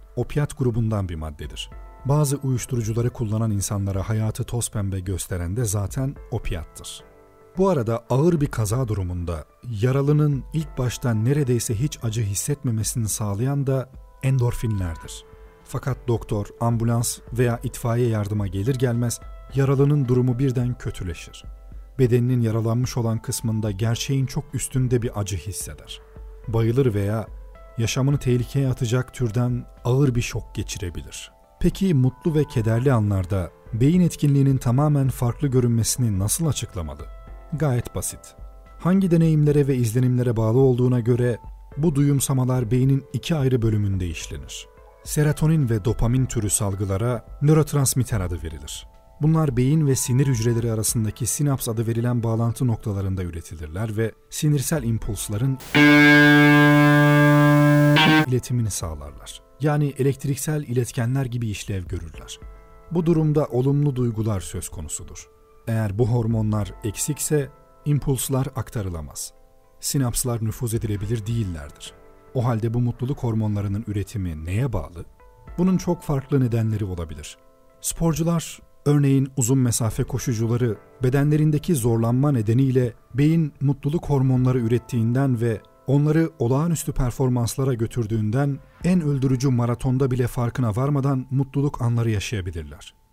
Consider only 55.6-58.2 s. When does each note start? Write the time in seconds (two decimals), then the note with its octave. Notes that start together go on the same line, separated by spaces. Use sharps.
55.76 D3
57.96 D#3
58.07 D#3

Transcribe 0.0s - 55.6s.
opiat grubundan bir maddedir. Bazı uyuşturucuları kullanan insanlara hayatı toz pembe gösteren de zaten opiattır. Bu arada ağır bir kaza durumunda yaralının ilk başta neredeyse hiç acı hissetmemesini sağlayan da endorfinlerdir. Fakat doktor, ambulans veya itfaiye yardıma gelir gelmez yaralının durumu birden kötüleşir. Bedeninin yaralanmış olan kısmında gerçeğin çok üstünde bir acı hisseder. Bayılır veya yaşamını tehlikeye atacak türden ağır bir şok geçirebilir. Peki mutlu ve kederli anlarda beyin etkinliğinin tamamen farklı görünmesini nasıl açıklamalı? Gayet basit. Hangi deneyimlere ve izlenimlere bağlı olduğuna göre bu duyumsamalar beynin iki ayrı bölümünde işlenir. Serotonin ve dopamin türü salgılara nörotransmitter adı verilir. Bunlar beyin ve sinir hücreleri arasındaki sinaps adı verilen bağlantı noktalarında üretilirler ve sinirsel impulsların